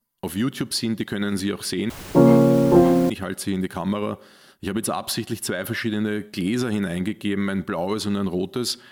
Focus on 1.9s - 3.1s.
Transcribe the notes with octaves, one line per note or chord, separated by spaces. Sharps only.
C#3 F3 A#3 C#4
F3 C4 F4